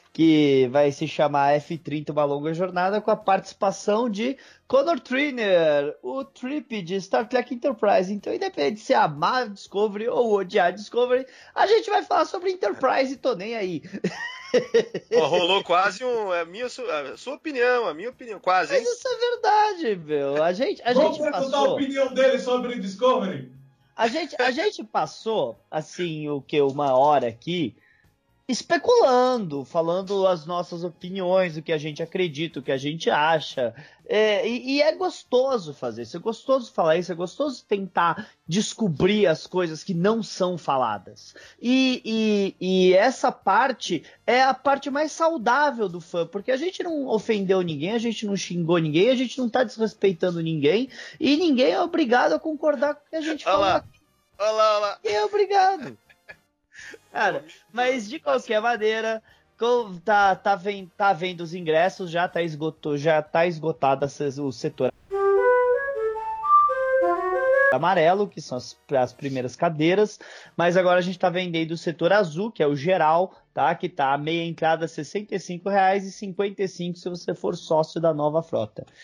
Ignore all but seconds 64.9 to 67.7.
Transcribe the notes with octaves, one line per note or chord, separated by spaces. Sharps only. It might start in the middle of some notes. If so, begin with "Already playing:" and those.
G4
B4
C#5
A4
A5
D6
C5
F4
F#4
C5
C#5